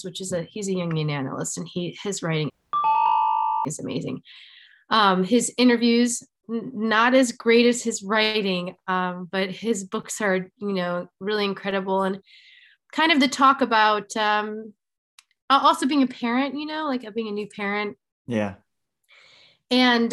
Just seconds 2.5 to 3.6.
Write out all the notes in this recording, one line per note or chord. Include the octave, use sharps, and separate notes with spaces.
D6
A5
A#5
B5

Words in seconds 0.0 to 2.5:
which is a he's a jungian analyst and he his writing